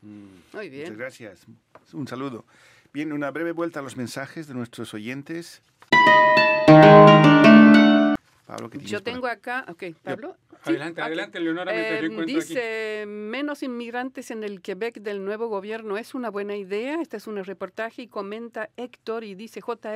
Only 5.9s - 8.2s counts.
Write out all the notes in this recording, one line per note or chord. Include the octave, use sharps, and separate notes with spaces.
B5
D#5
A5
D#3
G#3
A#4
D4
A3
F#5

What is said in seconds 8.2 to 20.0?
Pablo, ¿qué tienes Yo tengo acá, ok, Pablo. Adelante, ok. adelante, Leonora, yo Eh, aquí. dice, menos inmigrantes en el Quebec del nuevo gobierno es una buena idea. Este es un reportaje y comenta Héctor y dice, J.